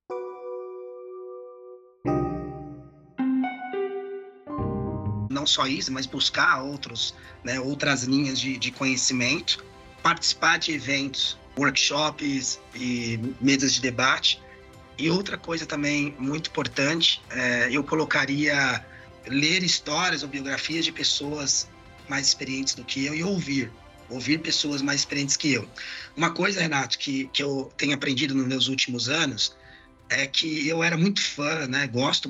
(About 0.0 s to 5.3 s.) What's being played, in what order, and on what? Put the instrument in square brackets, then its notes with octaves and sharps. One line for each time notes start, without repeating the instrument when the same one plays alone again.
[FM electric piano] F#4 B4 D6
C2 D3 F3 F#4 G4 D#5
[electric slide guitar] C4
F#5
G4
[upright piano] D4 C6
[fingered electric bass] B1 G2 C3 [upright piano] G#3 A#3 G4
[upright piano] D#4
[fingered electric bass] B1 G#2 G#3